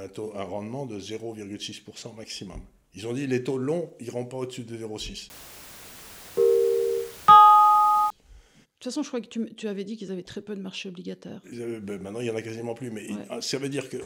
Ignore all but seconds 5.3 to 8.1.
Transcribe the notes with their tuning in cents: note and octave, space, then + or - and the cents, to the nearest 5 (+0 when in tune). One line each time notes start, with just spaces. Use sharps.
G4 +0 A#4 -5
G#5 +30 D#6 +0